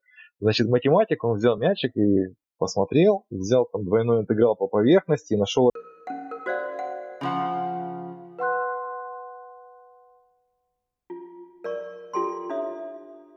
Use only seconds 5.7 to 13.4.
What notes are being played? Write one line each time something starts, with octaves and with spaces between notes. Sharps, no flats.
A#4
C#4 F#5
A#4
F#4 C5 D5 F5 F#5
F#5
C#3 F3 F#5
B4 F#5 C6 F#6
F4
A#4 D5 C#6
F4 G4 A4 G5 C6
D4 E4 C#5 E5 D#6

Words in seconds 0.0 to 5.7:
Значит, математик, он взял мячик и посмотрел, взял там двойной интеграл по поверхности и нашел